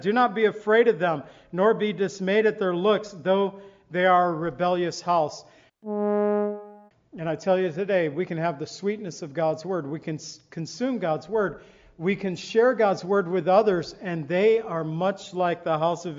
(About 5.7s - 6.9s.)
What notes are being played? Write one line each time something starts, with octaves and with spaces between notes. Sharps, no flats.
G#3